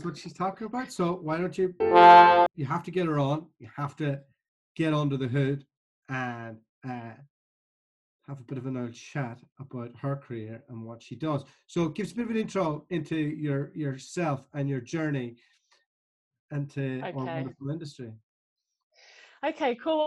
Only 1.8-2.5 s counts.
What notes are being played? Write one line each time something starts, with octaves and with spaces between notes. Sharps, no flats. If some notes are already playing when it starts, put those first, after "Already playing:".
Already playing: F4 G4 A4
F3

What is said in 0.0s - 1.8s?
what she's talking about. So why don't you?